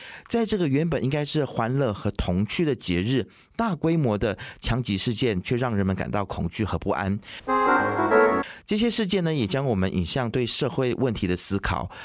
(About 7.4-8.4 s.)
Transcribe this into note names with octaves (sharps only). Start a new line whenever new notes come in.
C4 G#4 C5
D4 F#4 A#4 C5
G#2
E4 F#4
A3 B3 A4 A#4 C#5 E5
F#2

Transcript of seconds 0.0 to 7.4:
在这个原本应该是欢乐和童趣的节日，大规模的枪击事件却让人们感到恐惧和不安。